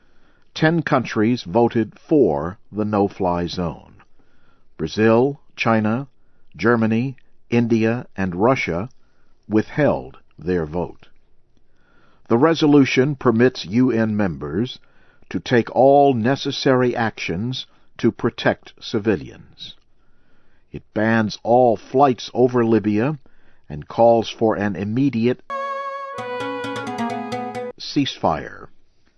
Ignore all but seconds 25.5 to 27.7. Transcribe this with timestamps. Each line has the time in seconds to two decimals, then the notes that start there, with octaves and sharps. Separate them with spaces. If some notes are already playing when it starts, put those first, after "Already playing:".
Already playing: A#3 C#5
26.17 B3 B4
26.40 C#4
26.64 C#4
26.76 C#4
26.86 B3 G#4
26.98 A#3
27.10 B3
27.32 B3
27.55 B3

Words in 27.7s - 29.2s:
ceasefire.